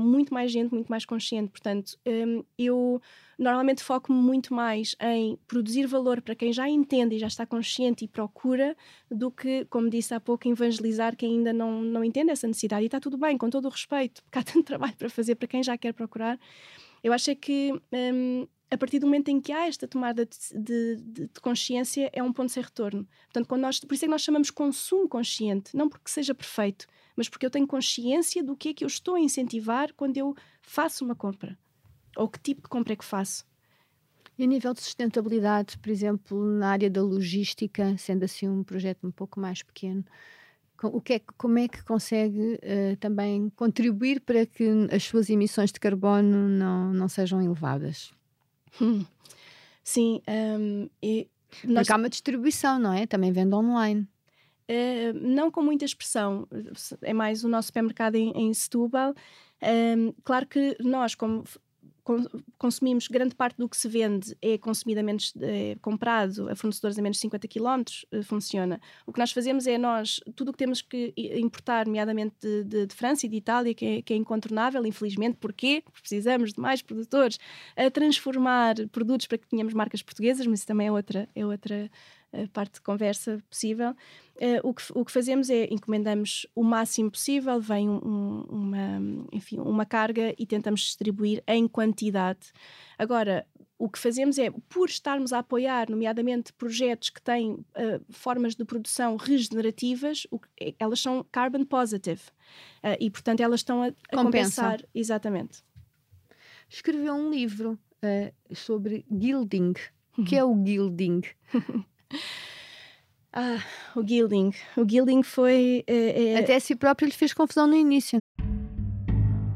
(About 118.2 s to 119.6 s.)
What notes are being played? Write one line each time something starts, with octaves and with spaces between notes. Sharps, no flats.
D3 G#3
G2
G#1